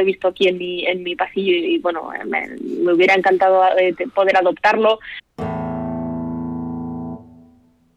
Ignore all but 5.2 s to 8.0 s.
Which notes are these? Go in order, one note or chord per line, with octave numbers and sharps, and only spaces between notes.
E2 A2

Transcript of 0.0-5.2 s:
visto aquí en mi, en mi pasillo y, bueno, me, hubiera encantado eh, poder adoptarlo,